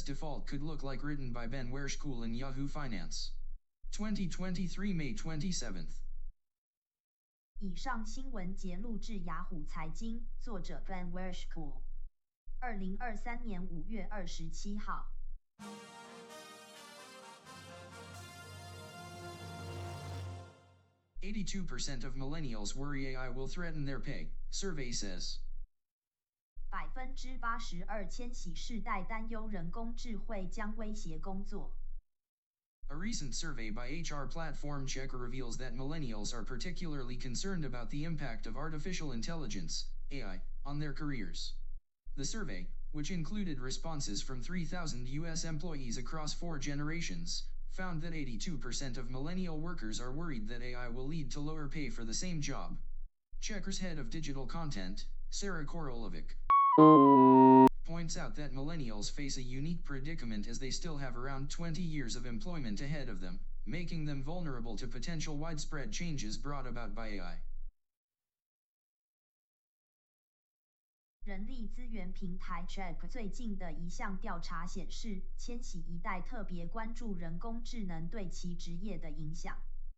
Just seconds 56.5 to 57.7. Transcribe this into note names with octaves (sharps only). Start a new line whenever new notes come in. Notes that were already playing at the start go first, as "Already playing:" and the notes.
Already playing: C#6
B5
D#3 C6
C#3
B5
C3
A#5